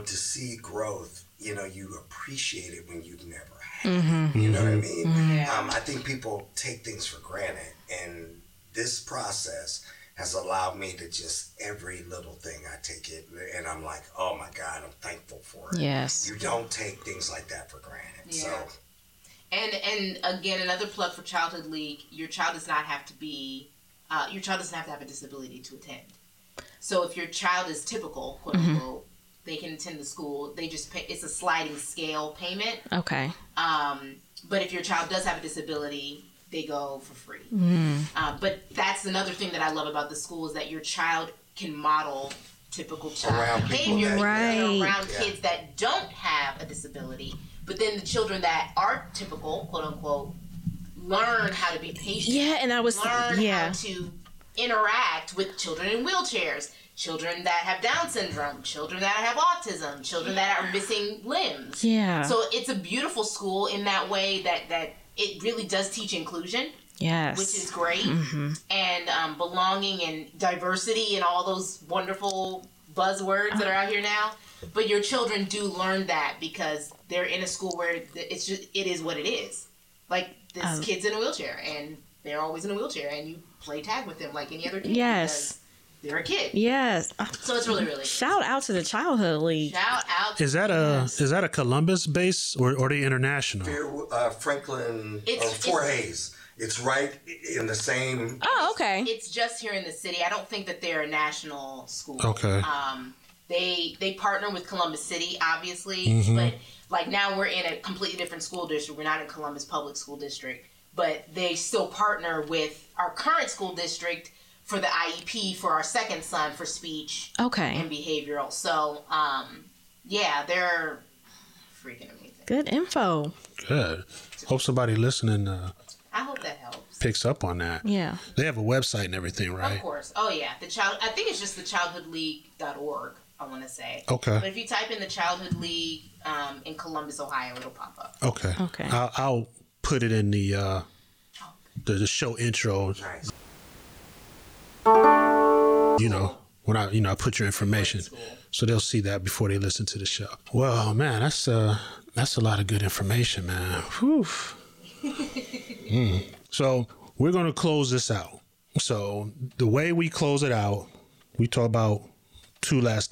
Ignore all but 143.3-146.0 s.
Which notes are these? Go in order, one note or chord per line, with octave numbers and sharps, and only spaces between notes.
A3
G4
D4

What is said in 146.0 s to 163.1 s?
You know when I you know I put your information, School. so they'll see that before they listen to the show. Well, man, that's uh that's a lot of good information, man. Whew. Mm. So we're gonna close this out. So the way we close it out, we talk about two last